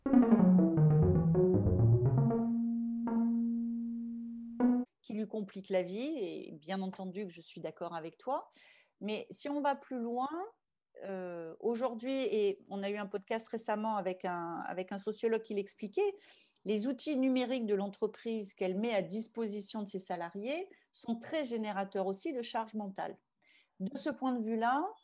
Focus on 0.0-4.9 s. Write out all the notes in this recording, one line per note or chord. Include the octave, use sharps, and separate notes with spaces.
C#4
B3
A#3
G#3
F#3
E3
D#3
D#3
F#2
E3
F#3
G#2
F#2
A#2
B2
C#3
A#3
A#3
A#3
B3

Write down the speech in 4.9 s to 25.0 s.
qui lui complique la vie. Et bien entendu que je suis d'accord avec toi. Mais si on va plus loin, euh, aujourd'hui, et on a eu un podcast récemment avec un, avec un sociologue qui l'expliquait, les outils numériques de l'entreprise qu'elle met à disposition de ses salariés sont très générateurs aussi de charge mentale. De ce point de vue-là,